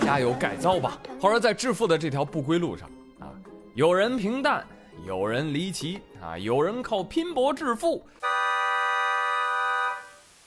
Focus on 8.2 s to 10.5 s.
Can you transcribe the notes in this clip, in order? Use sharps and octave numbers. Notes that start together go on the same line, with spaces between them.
B4 D5 G5 D#6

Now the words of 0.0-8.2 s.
加油改造吧！好儿在致富的这条不归路上啊，有人平淡，有人离奇啊，有人靠拼搏致富。